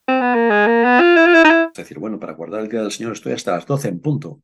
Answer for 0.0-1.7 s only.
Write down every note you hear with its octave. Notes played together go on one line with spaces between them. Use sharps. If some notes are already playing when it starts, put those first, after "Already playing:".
C4
B3
A#3
G#3
A#3
B3
F4
E4
F4
E4
D#4
E4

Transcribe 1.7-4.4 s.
decir, bueno, para guardar el día del Señor estoy hasta las 12 en punto.